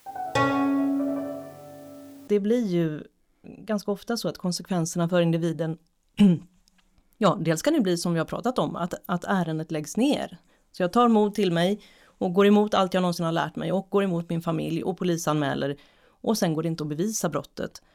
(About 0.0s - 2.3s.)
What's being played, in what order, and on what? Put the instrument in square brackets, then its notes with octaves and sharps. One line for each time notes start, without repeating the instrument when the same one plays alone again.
[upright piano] G5
F#5
E5
[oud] C#4 [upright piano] D5
[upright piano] F#5
E5
E5
D5
E5
D5